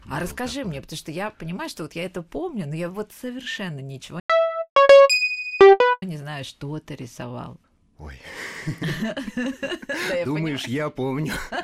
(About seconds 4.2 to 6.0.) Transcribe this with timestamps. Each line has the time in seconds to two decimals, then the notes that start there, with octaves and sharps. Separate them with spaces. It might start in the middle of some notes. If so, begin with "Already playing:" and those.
4.30 E5
4.76 C#5
4.89 C#5
5.10 D#7
5.61 G4
5.80 B4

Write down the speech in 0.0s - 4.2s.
А был расскажи такое. мне, потому что я понимаю, что вот я это помню, но я вот совершенно ничего